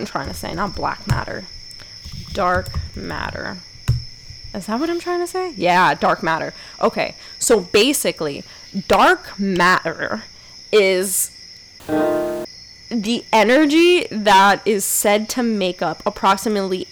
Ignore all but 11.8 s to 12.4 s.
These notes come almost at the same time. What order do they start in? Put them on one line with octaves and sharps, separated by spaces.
D#3 A3 D#4 F4